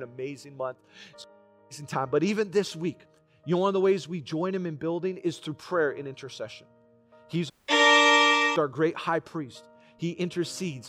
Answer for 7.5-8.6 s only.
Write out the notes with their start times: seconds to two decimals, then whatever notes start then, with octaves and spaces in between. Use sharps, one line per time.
7.69 D4 A#4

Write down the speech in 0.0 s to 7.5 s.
amazing month. It's amazing time. But even this week, you know, one of the ways we join him in building is through prayer and intercession. He's